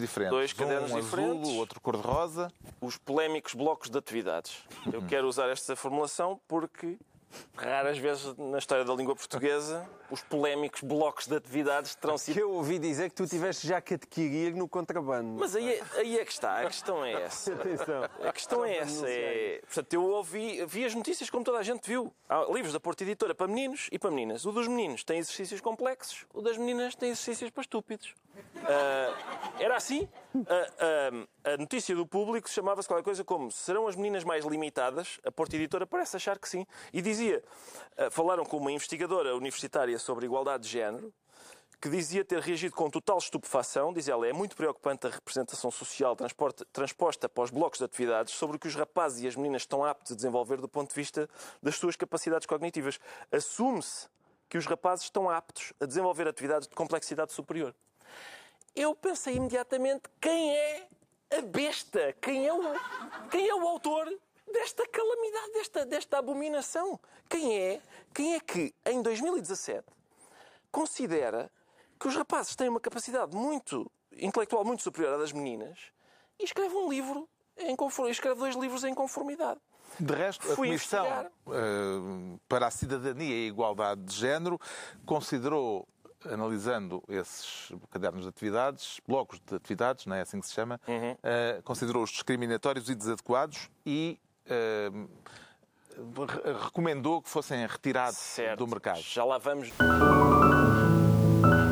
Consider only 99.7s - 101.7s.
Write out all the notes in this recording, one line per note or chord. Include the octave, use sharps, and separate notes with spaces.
E2 F#6
E6
D3 F#3 D6
C#6
E2 B5
D6
D3 F#3 E6
F#6
A2
E3
A2
E3
E2 E6
F#6